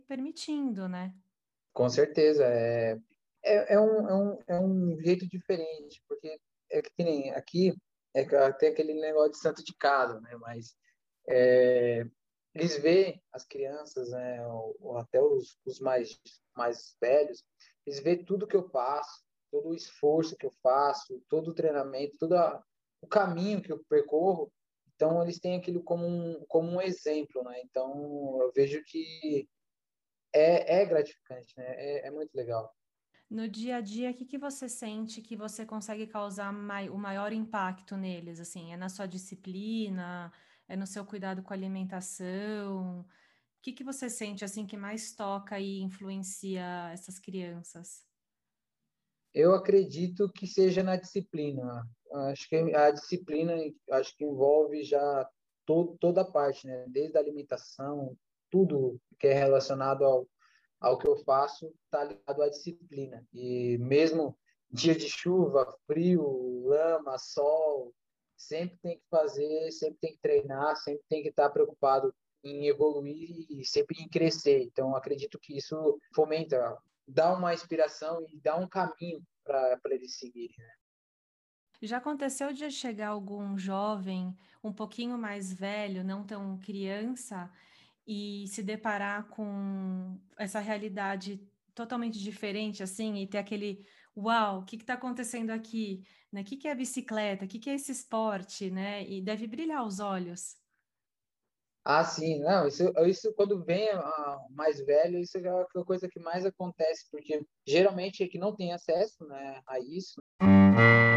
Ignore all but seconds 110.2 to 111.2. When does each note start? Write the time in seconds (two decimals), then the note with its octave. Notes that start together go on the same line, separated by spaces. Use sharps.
110.41 G2
110.75 A#2